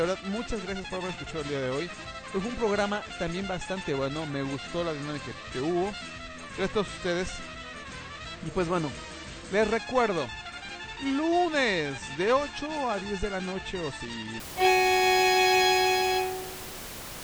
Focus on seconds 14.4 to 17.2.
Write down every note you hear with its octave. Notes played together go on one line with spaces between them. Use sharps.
F#4 G#5